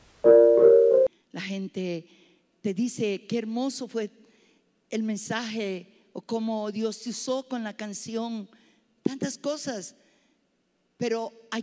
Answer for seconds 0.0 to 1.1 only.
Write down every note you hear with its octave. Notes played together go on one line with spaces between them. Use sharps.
F4 A#4 D5
G4 A#4 C#5
C5